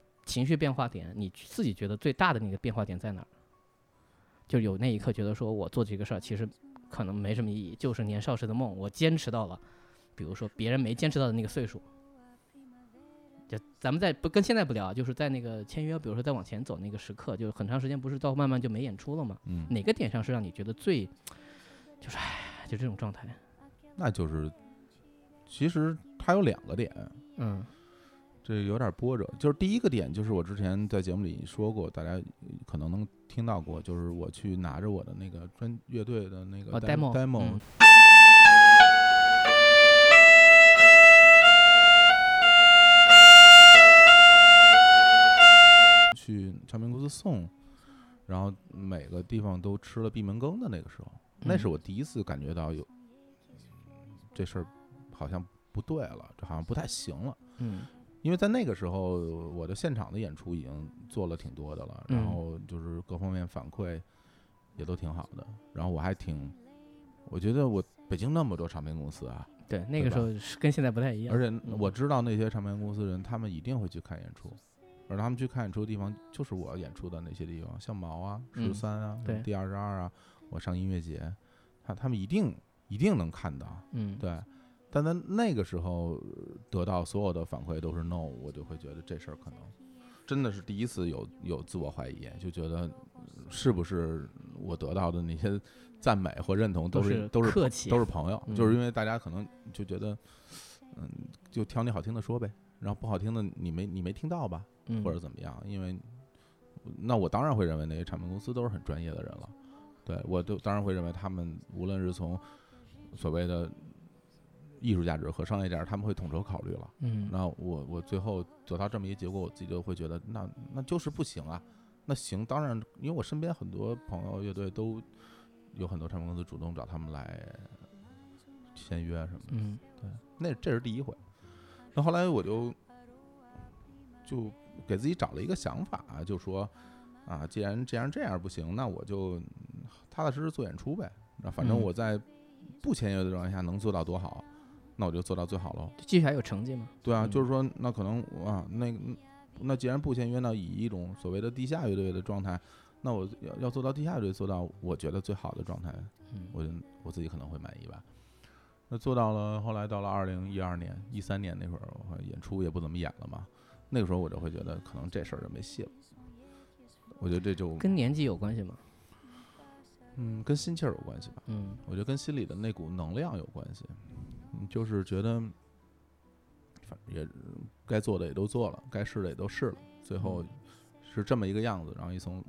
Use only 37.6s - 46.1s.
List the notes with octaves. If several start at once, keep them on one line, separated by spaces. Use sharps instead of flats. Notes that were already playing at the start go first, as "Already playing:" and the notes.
A5
G#5
F#5
D5
E5
E5
F5
F#5
F5
F5
E5
F5
F#5
F5